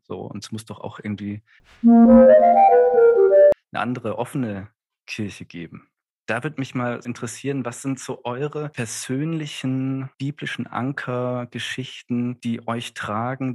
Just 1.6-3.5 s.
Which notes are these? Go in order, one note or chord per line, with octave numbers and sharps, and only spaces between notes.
A#3
C5
D#5
F5
G5
B4
A#4
G4
D5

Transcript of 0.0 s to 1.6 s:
So, und es muss doch auch irgendwie